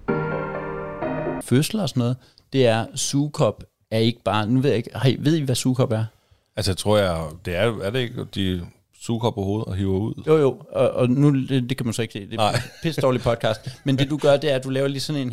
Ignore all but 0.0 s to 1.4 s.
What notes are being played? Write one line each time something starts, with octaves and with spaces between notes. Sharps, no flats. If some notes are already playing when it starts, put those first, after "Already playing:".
G2 D#3 G3 A#4
C5
D5
C2 C3 D#3 D#5
D5
F4